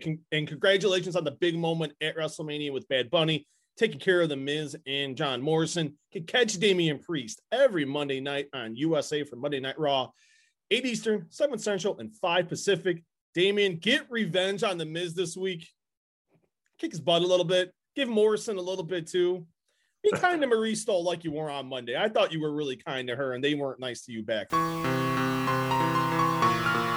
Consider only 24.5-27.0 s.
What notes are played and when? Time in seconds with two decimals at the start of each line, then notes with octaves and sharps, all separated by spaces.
24.52 E3 C#6
24.84 C3
25.17 C3
25.47 C3 C6
25.71 A#5
25.80 E3
25.95 C6
26.12 E3
26.19 C#6
26.42 A#2 C#6
26.66 F6
26.75 A#2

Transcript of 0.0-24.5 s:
Con- and congratulations on the big moment at WrestleMania with Bad Bunny, taking care of The Miz and John Morrison. Can catch Damian Priest every Monday night on USA for Monday Night Raw, 8 Eastern, 7 Central, and 5 Pacific. Damian, get revenge on The Miz this week. Kick his butt a little bit. Give Morrison a little bit too. Be kind to Marie Stoll like you were on Monday. I thought you were really kind to her and they weren't nice to you back.